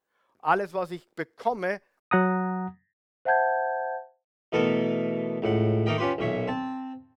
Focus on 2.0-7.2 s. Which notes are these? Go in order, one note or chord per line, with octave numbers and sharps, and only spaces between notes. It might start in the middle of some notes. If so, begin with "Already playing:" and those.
F#3 F#5 A#5 D#6
C5 E5 F#5 A5 G6 G#6
B2 E3 A3 B3 A4 A#4
C#2 A2 F#5
A3 A#3 D#4 A#4 D#5 G5
C#4 F4 G4 B4 C5
B1 A#2 C#5 E5
C4 A5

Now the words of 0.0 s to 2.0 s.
Alles, was ich bekomme,